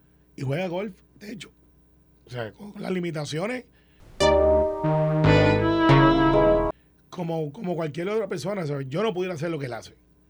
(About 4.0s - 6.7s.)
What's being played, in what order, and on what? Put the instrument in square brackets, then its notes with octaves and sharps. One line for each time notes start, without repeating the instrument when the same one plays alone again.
[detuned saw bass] D2 [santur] D#4 G4 [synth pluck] D5
[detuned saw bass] D#3
[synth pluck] G#1 [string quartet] D4 A4 B4
[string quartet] E4
[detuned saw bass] D#1 [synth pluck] C#3 [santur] A#4 C#5 F5
[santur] G#3 B4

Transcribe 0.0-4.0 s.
y juega golf, de hecho. O sea, con las limitaciones